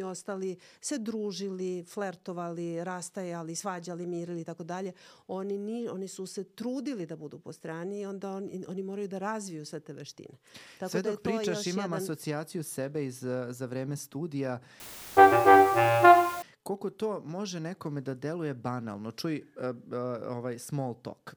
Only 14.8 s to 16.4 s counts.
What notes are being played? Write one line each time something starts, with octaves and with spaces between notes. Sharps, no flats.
G2 G4
A#2
G2 G4
A#2
F4